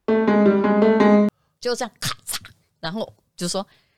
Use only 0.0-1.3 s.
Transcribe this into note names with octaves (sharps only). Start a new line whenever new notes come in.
A3
G#3
G3
G#3
A3
G#3